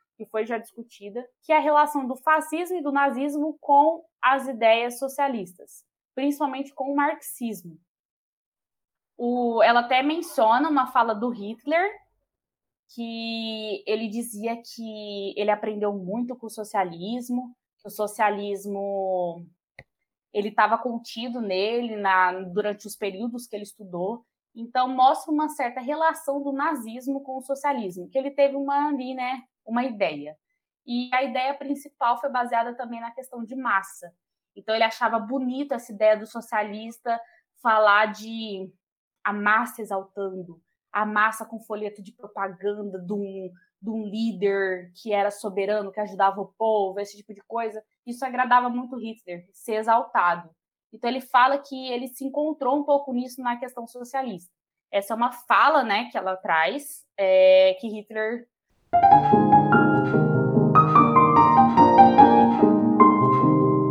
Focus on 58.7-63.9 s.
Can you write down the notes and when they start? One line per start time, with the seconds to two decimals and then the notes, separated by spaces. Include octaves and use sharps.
58.93 F5
59.03 G5
59.11 D3 G#5
59.32 F3 G#3 D#4
59.52 D3 G#5
59.72 F3 G#3 D#4 F6
59.93 C3
60.13 D#3 G#3 D#4
60.34 C3
60.55 D#3 G#3 D#4
60.75 D#3 D#6
60.95 A#3 D4 D6
61.16 D#3 C6
61.36 A#3 D4 A#5
61.56 A#2 G5
61.77 F3 A#3 D4 A#5
61.98 A#2 G5
62.18 F3 A#3 D4 G#5
62.38 A#2
62.59 G#3 D#4
62.80 A#2
63.00 G#3 D#4 C6
63.20 C3
63.41 D#3 G3 C4 D#4
63.61 C3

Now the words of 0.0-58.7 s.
que foi já discutida, que é a relação do fascismo e do nazismo com as ideias socialistas, principalmente com o marxismo. O, ela até menciona uma fala do Hitler, que ele dizia que ele aprendeu muito com o socialismo, que o socialismo ele estava contido nele na, durante os períodos que ele estudou. Então mostra uma certa relação do nazismo com o socialismo, que ele teve uma ali, né, uma ideia. E a ideia principal foi baseada também na questão de massa. Então ele achava bonita essa ideia do socialista falar de a massa exaltando, a massa com folheto de propaganda de um, de um líder que era soberano, que ajudava o povo, esse tipo de coisa. Isso agradava muito Hitler, ser exaltado. Então ele fala que ele se encontrou um pouco nisso na questão socialista. Essa é uma fala, né, que ela traz, é, que Hitler,